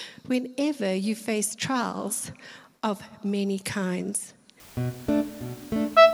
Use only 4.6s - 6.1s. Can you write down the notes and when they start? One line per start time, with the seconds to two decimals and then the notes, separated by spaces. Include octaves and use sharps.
4.77 B2
5.08 A3 D4
5.41 B2
5.72 A3 D4
5.98 E5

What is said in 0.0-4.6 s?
whenever you face trials of many kinds,